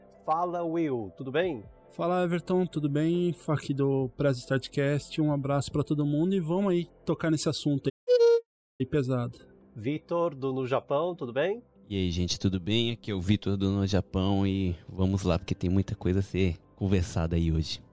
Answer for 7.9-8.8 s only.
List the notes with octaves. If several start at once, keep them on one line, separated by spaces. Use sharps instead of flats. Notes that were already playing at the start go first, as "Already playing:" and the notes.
B4
A#4